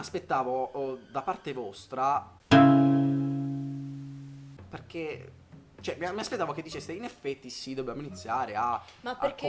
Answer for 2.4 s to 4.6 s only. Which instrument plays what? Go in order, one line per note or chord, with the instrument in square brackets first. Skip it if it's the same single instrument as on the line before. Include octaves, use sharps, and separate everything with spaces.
[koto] C#3 C4 E4 G#5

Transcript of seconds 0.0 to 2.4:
aspettavo oh, da parte vostra